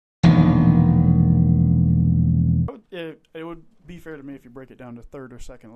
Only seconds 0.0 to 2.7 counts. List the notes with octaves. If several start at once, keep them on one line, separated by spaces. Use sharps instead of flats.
E1 A#1 D#3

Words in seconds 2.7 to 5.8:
would. It, it would be fair to me if you break it down to third or second